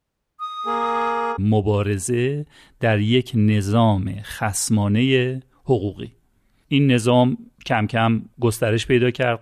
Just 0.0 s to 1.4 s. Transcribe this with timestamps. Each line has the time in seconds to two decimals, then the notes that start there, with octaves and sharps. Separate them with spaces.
0.40 D#6
0.66 A#3 G#4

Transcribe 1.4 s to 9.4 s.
مبارزه در یک نظام خسمانه حقوقی. این نظام کم کم گسترش پیدا کرد